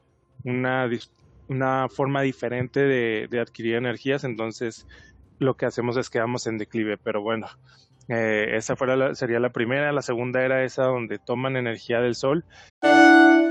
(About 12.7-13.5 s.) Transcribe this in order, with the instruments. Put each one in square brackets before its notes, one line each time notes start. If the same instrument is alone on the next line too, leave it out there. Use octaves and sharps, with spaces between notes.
[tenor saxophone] D4 [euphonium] E4 [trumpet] F#5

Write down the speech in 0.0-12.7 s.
una, una forma diferente de, de adquirir energías, entonces lo que hacemos es que vamos en declive, pero bueno, Eh, esa fuera sería la primera, la segunda era esa donde toman energía del sol.